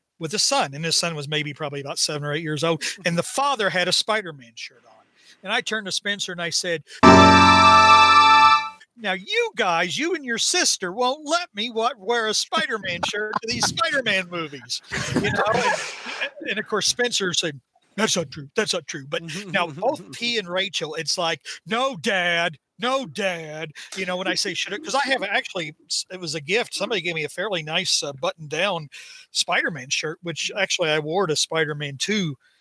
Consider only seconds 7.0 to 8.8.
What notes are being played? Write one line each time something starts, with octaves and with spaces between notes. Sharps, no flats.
F#2 A#2 G3 A5 D6 E6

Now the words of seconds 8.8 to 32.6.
"Now you guys, you and your sister won't let me what, wear a Spider-Man shirt to these Spider-Man movies." You know, and, and of course Spencer said, "That's not true. That's not true." But mm-hmm, now mm-hmm, both P and Rachel, it's like, "No, Dad." No, Dad. You know when I say should it, because I have actually it was a gift. Somebody gave me a fairly nice uh, button-down Spider-Man shirt, which actually I wore to Spider-Man Two